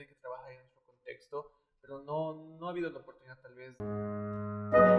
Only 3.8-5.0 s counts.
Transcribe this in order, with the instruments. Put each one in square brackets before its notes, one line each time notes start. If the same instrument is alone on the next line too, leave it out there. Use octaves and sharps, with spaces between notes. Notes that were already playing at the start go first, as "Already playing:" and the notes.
Already playing: [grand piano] G#2 G#3
[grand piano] F#3 B3 G#4 B4 [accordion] D#5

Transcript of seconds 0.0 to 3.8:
hay que trabajar en nuestro contexto, pero no, no ha habido la oportunidad tal vez